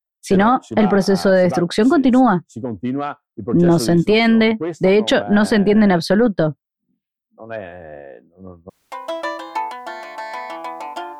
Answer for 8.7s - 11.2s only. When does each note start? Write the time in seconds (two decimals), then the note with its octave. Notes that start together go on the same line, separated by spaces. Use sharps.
8.92 C4 B4
9.08 E4 E5
9.23 E4 D5
9.39 E3 C5
9.55 B3 A4
9.71 B3
9.86 A3 F4
10.03 D3
10.18 A3
10.33 B3
10.50 E3
10.64 B3
10.80 D3
10.96 D3 F4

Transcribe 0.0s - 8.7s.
Si no, el proceso de destrucción continúa. No se entiende, de hecho, no se entiende en absoluto.